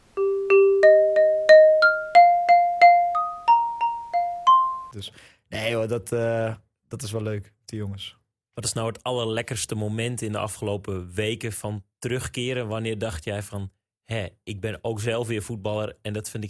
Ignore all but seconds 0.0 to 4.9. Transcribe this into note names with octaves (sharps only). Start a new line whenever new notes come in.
G4
G4
D#5
D#5
D#5
F6
F5
F5
F5
D#6
A#5
A#5
F5
C6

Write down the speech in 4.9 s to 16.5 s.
Dus nee hoor, dat, dat is wel leuk, die jongens. Wat is nou het allerlekkerste moment in de afgelopen weken van terugkeren? Wanneer dacht jij van, hé, ik ben ook zelf weer voetballer en dat vind ik